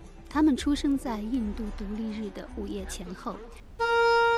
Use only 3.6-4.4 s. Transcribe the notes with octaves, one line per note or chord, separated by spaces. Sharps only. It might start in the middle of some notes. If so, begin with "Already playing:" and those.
A#4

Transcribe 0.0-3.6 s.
他们出生在印度独立日的午夜前后。